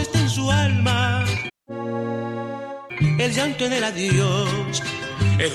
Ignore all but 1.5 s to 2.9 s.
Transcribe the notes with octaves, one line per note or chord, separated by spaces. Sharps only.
A#2 C#4 C#5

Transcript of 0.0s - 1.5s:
está en su alma,